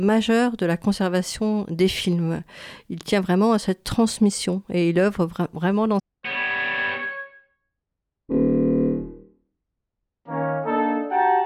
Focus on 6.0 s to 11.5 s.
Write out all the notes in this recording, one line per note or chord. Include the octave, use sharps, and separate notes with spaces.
G3 B3 C#5
D#1
D#3 A#3 C#4
A#3 D4 D#4 A4
F#4 G4 F#5 G5 A5 A#5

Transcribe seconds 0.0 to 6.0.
majeur de la conservation des films. Il tient vraiment à cette transmission et il œuvre vraiment dans